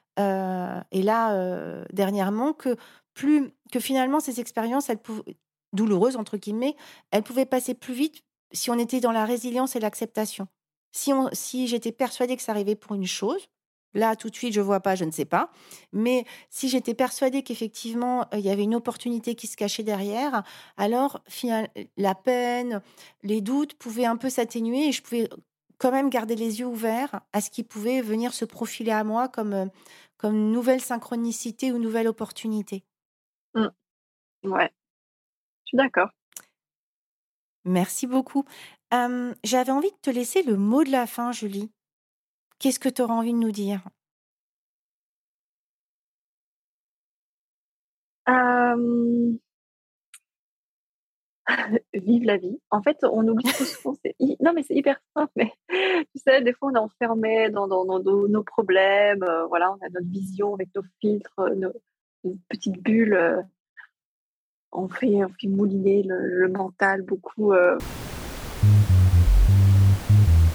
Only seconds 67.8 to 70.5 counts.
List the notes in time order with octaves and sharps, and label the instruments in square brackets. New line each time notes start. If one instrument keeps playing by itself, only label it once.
[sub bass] G#2
F#2
F2
F#1
G2
G#2
E2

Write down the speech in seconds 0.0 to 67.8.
euh, et là, euh, dernièrement, que plus que finalement ces expériences, elles douloureuses entre guillemets, elles pouvaient passer plus vite si on était dans la résilience et l'acceptation. Si, si j'étais persuadée que ça arrivait pour une chose, Là, tout de suite, je vois pas, je ne sais pas. Mais si j'étais persuadée qu'effectivement, il y avait une opportunité qui se cachait derrière, alors la peine, les doutes pouvaient un peu s'atténuer et je pouvais quand même garder les yeux ouverts à ce qui pouvait venir se profiler à moi comme, comme nouvelle synchronicité ou nouvelle opportunité. Mmh. Ouais, je suis d'accord. Merci beaucoup. J'avais envie de te laisser le mot de la fin, Julie. Qu'est-ce que tu auras envie de nous dire? Vive la vie. En fait, on oublie trop souvent. Non, mais c'est hyper simple. Tu sais, des fois, on est enfermé dans, nos, problèmes. Euh, voilà, on a notre vision avec nos filtres, euh, nos, petites bulles. Euh, on, fait, on fait mouliner le, mental beaucoup